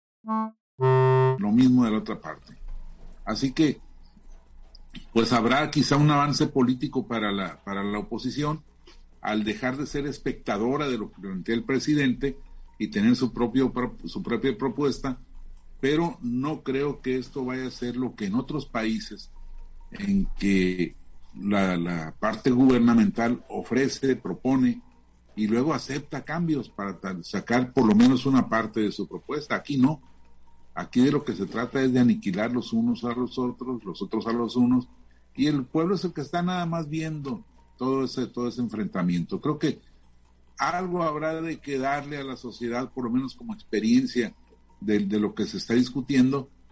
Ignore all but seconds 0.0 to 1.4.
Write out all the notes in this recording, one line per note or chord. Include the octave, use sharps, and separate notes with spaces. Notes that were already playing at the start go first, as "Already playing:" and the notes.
A3
C3